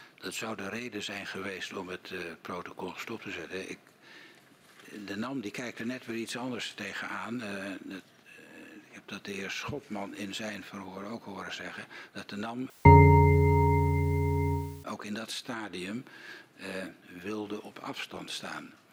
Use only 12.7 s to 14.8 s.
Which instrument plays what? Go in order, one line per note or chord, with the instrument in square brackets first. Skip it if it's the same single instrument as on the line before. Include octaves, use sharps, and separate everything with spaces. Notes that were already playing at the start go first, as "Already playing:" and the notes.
[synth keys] F2 D3 C#4 G#4 A#5 C7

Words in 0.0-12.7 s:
Dat zou de reden zijn geweest om het protocol stop te zetten. Ik, de NAM die kijkt er net weer iets anders tegenaan. Het, ik heb dat de heer Schopman in zijn verhoor ook horen zeggen, dat de NAM